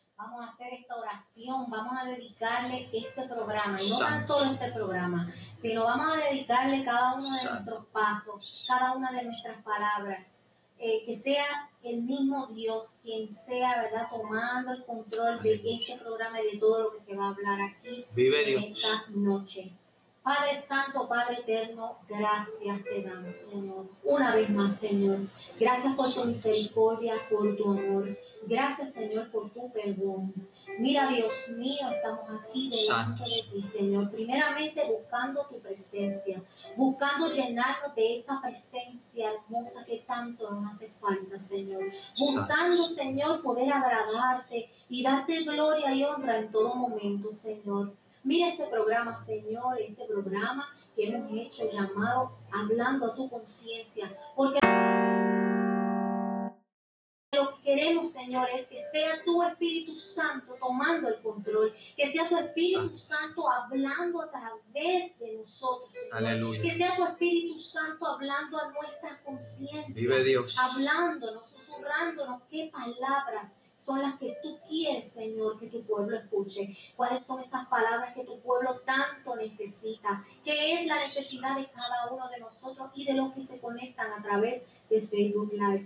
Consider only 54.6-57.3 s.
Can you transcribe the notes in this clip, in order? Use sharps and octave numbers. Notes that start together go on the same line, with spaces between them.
G3 A#3 F#4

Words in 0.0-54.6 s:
Vamos a hacer esta oración, vamos a dedicarle este programa, y no Santo. tan solo este programa, sino vamos a dedicarle cada uno de Santo. nuestros pasos, cada una de nuestras palabras, eh, que sea el mismo Dios quien sea, ¿verdad?, tomando el control de este programa y de todo lo que se va a hablar aquí Vive en Dios. esta noche. Padre Santo, Padre Eterno, gracias te damos, Señor. Una vez más, Señor. Gracias por tu misericordia, por tu amor. Gracias, Señor, por tu perdón. Mira, Dios mío, estamos aquí delante Santos. de ti, Señor. Primeramente buscando tu presencia, buscando llenarnos de esa presencia hermosa que tanto nos hace falta, Señor. Buscando, Señor, poder agradarte y darte gloria y honra en todo momento, Señor. Mira este programa, Señor, este programa que hemos hecho llamado Hablando a tu conciencia, porque